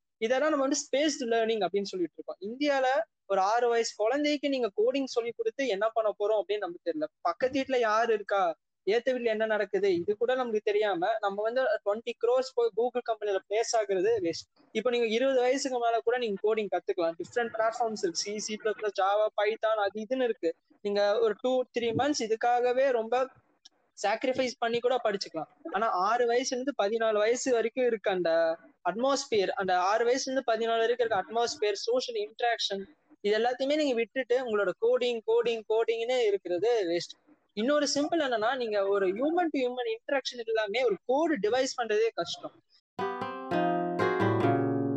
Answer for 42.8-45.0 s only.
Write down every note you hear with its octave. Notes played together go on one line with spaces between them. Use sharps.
B3 G4
C4
F3 D#4
F#4 G#4 A#4 C5
A2 G3 F#4
A#2 C#3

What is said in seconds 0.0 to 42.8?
இதெல்லாம் நம்ம வந்து ஸ்பேஸ் லேர்னிங் அப்படின்னு சொல்லிட்டு இருக்கோம். இந்தியால ஒரு ஆறு வயசு குழந்தைக்கு நீங்க கோடிங் சொல்லி கொடுத்து என்ன பண்ண போறோம் அப்படின்னு நமக்கு தெரியல. பக்கத்து வீட்டுல யாரு இருக்கா? ஏத்த வீட்டுல என்ன நடக்குது? இது கூட நமக்கு தெரியாம நம்ம வந்து டுவெண்ட்டி க்ரோஸ் போய் கூகுள் கம்பெனில பிளேஸ் ஆகுறது வேஸ்ட் இப்போ நீங்க இருபது வயசுக்கு மேல கூட நீங்க கோடிங் கத்துக்கலாம். டிஃப்ரெண்ட் பிளாட்ஃபார்ம்ஸ் இருக்கு. C C plus Java Python அது இதுன்னு இருக்கு. நீங்க ஒரு டூ த்ரீ மந்த்ஸ் இதுக்காகவே ரொம்ப சாக்ரிஃபைஸ் பண்ணி கூட படிச்சுக்கலாம். ஆனா ஆறு வயசுல இருந்து பதினாலு வயசு வரைக்கும் இருக்க அந்த அட்மாஸ்பியர் அந்த ஆறு வயசுல இருந்து பதினாலு வரைக்கும் இருக்க அட்மாஸ்பியர் சோஷியல் இன்ட்ராக்ஷன் இது எல்லாத்தையுமே நீங்க விட்டுட்டு உங்களோட கோடிங் கோடிங் கோடிங்னு இருக்கிறது வேஸ்ட் இன்னொரு சிம்பிள் என்னன்னா நீங்க ஒரு ஹியூமன் டு ஹியூமன் இன்ட்ராக்ஷன் எல்லாமே ஒரு கோடு டிவைஸ் பண்றதே கஷ்டம்.